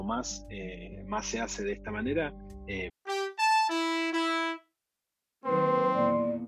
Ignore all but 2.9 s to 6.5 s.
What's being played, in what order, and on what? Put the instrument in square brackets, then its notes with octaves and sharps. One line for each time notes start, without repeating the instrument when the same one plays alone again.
[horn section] G4
A5
E4
E4
[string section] D#3 F#3 A#3 [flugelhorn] C4 [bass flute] B4 [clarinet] C6
[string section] E2 A#2 [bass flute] D5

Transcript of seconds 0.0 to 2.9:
más, eh, más se hace de esta manera, eh,